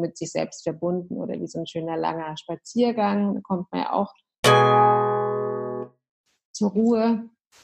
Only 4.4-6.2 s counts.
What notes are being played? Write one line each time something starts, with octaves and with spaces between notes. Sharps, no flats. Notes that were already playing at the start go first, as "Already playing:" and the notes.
B2 G#3 G#5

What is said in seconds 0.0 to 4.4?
mit sich selbst verbunden oder wie so ein schöner langer Spaziergang, kommt man ja auch